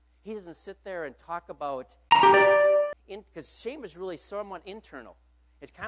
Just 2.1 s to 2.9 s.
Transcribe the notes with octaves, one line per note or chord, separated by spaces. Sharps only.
A#5
G4
D5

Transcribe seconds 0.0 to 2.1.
He doesn't sit there and talk about,